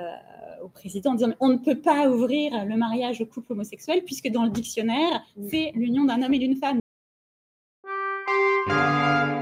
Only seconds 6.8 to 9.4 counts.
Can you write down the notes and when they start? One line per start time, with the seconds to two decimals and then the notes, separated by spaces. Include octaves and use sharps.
7.86 G4
8.27 G4 C6
8.70 D3 B3 G#4 F5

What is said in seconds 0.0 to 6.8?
au président en disant on ne peut pas ouvrir le mariage au couple homosexuel puisque dans le dictionnaire, c'est l'union d'un homme et d'une femme.